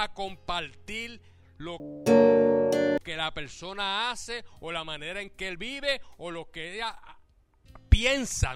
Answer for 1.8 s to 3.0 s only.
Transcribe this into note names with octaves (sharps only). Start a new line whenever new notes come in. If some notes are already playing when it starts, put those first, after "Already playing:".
Already playing: D2
G2 D3 F#3 A#3
D4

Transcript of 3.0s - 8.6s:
que la persona hace o la manera en que él vive o lo que ella piensa,